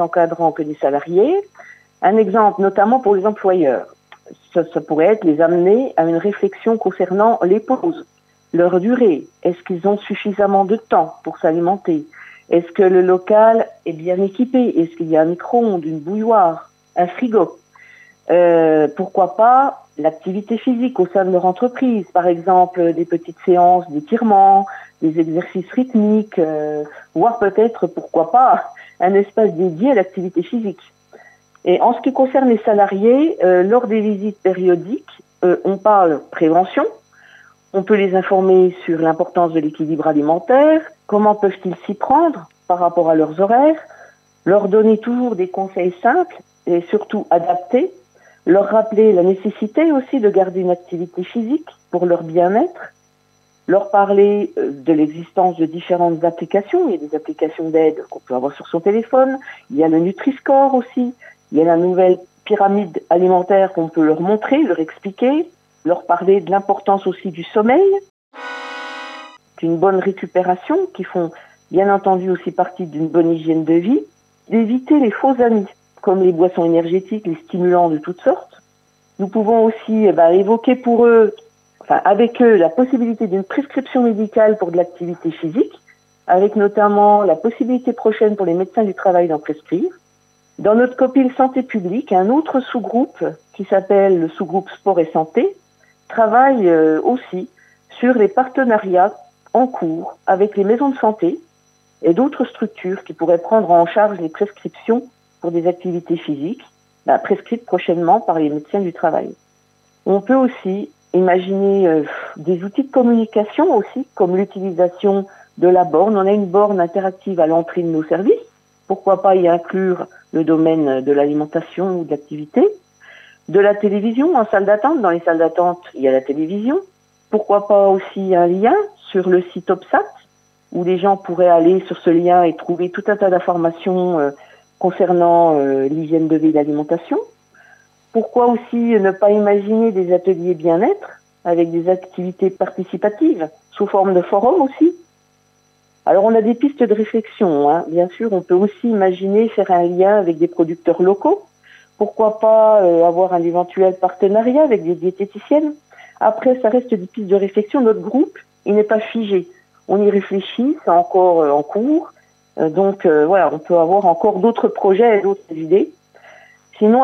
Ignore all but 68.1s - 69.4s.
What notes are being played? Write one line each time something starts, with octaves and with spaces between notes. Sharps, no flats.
C4 C#4 D#4 B4 F#5 B5 D#6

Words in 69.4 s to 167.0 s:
d'une bonne récupération, qui font bien entendu aussi partie d'une bonne hygiène de vie, d'éviter les faux amis, comme les boissons énergétiques, les stimulants de toutes sortes. Nous pouvons aussi eh ben, évoquer pour eux avec eux la possibilité d'une prescription médicale pour de l'activité physique, avec notamment la possibilité prochaine pour les médecins du travail d'en prescrire. Dans notre copine santé publique, un autre sous-groupe qui s'appelle le sous-groupe sport et santé travaille euh, aussi sur les partenariats en cours avec les maisons de santé et d'autres structures qui pourraient prendre en charge les prescriptions pour des activités physiques bah, prescrites prochainement par les médecins du travail. On peut aussi imaginer euh, des outils de communication aussi, comme l'utilisation de la borne. On a une borne interactive à l'entrée de nos services. Pourquoi pas y inclure le domaine de l'alimentation ou de l'activité De la télévision en salle d'attente. Dans les salles d'attente, il y a la télévision. Pourquoi pas aussi un lien sur le site OPSAT, où les gens pourraient aller sur ce lien et trouver tout un tas d'informations euh, concernant euh, l'hygiène de vie et l'alimentation. Pourquoi aussi ne pas imaginer des ateliers bien-être avec des activités participatives sous forme de forum aussi? Alors on a des pistes de réflexion. Hein. Bien sûr, on peut aussi imaginer faire un lien avec des producteurs locaux. Pourquoi pas euh, avoir un éventuel partenariat avec des diététiciennes? Après, ça reste des pistes de réflexion. Notre groupe, il n'est pas figé. On y réfléchit, c'est encore euh, en cours. Euh, donc voilà, on peut avoir encore d'autres projets et d'autres idées. Sinon,